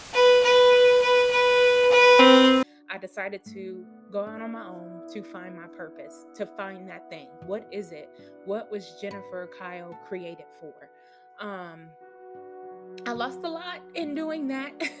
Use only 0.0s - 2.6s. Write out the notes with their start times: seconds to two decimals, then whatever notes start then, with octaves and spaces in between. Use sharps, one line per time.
0.14 B4
0.43 B4
1.02 B4
1.31 B4
1.91 B4
2.20 C4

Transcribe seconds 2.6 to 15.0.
i decided to go out on my own to find my purpose to find that thing. What is it? What was jennifer kyle created for? Um i lost a lot in doing that.